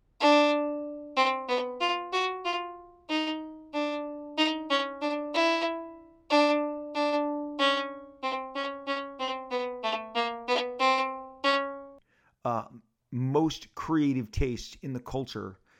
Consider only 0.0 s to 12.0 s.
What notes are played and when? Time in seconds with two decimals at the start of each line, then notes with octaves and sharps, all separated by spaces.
0.20 D4
1.17 C4
1.48 B3
1.81 F4
2.13 F#4
2.45 F4
3.09 D#4
3.73 D4
4.37 D#4
4.70 C#4
5.01 D4
5.34 E4
6.30 D4
6.94 D4
7.59 C#4
8.23 C4
8.55 C#4
8.87 C#4
9.19 C4
9.51 B3
9.83 A3
10.15 A#3
10.47 B3
10.80 C4
11.44 C#4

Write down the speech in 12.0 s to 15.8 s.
uh, most creative tastes in the culture